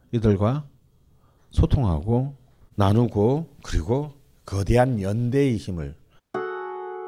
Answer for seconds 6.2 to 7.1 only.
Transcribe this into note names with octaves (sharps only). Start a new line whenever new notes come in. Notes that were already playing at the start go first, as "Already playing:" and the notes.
F#4 G#4 A4 F#5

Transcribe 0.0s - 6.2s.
이들과 소통하고 나누고 그리고 거대한 연대의 힘을